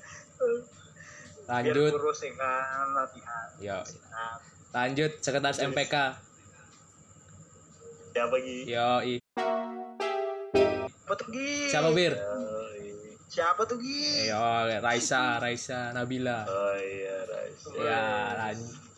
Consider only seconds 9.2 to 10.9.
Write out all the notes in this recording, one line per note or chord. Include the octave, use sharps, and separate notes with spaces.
A#3 F#4 E5
G4 G#4 E5
G#1 F2 D#4 G4 E5 D#7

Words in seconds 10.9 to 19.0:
Siapa tuh Gi? Siapa Bir? iya. Siapa tuh Gi? Yo, Raisa, Raisa, Nabila. oh iya Rais Ya, lan-